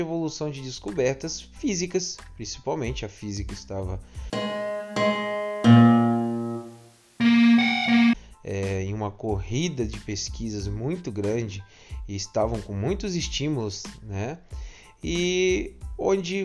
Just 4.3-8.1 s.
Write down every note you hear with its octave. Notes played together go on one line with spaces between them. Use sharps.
G#3
G#3
A#2
A#3
F5 F#5
A#3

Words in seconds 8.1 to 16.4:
é, em uma corrida de pesquisas muito grande e estavam com muitos estímulos, né? E onde